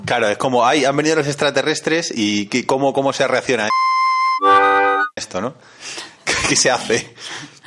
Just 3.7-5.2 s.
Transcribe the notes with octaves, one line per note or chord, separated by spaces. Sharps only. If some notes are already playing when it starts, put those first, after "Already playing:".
Already playing: C6
D4 G4 B4 D6
D#6
D#6
F#6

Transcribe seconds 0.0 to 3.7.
Claro, es como, ay, han venido los extraterrestres y que- cómo, cómo se reacciona a